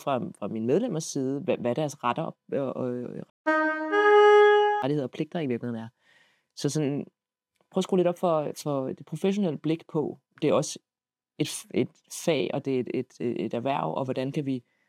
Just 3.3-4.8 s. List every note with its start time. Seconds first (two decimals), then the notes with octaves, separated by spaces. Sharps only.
3.47 D#4
3.92 G#4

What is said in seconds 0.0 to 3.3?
fra, fra mine medlemmers side, hvad, hvad deres retter øh, og, og, og